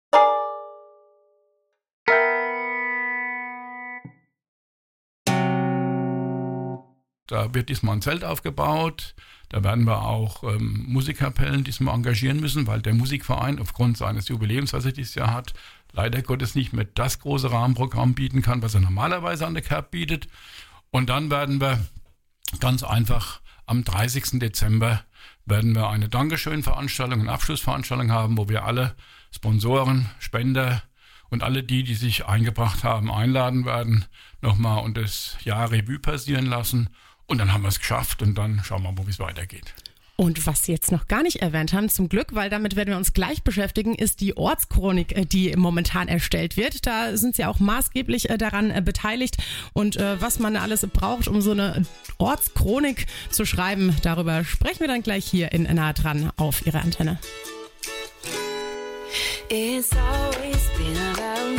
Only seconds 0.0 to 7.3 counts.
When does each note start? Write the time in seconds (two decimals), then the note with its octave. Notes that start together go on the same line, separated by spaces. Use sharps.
0.13 G#4 A#4 D5
2.08 B3 A#4 E5 G5
5.27 C3 F#3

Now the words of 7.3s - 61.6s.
Da wird diesmal ein Zelt aufgebaut. Da werden wir auch ähm, Musikkapellen diesmal engagieren müssen, weil der Musikverein aufgrund seines Jubiläums, was er dieses Jahr hat, leider Gottes nicht mehr das große Rahmenprogramm bieten kann, was er normalerweise an der Cap bietet. Und dann werden wir ganz einfach am 30. Dezember werden wir eine Dankeschön-Veranstaltung, eine Abschlussveranstaltung haben, wo wir alle Sponsoren, Spender, und alle die, die sich eingebracht haben, einladen werden, nochmal und das Jahr Revue passieren lassen. Und dann haben wir es geschafft und dann schauen wir mal, wie es weitergeht. Und was Sie jetzt noch gar nicht erwähnt haben, zum Glück, weil damit werden wir uns gleich beschäftigen, ist die Ortschronik, äh, die momentan erstellt wird. Da sind Sie auch maßgeblich äh, daran äh, beteiligt. Und was man alles braucht, um so eine Ortschronik zu schreiben, darüber sprechen wir dann gleich hier in Nahe dran auf Ihre Antenne. It's always been about